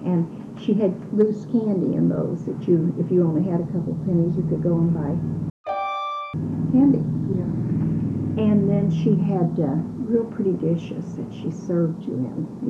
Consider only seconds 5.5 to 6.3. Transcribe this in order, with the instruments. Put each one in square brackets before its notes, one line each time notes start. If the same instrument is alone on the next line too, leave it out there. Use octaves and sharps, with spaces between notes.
[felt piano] D5 G5 [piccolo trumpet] D6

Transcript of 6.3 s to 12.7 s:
candy. Yeah. And then she had uh, real pretty dishes that she served you in.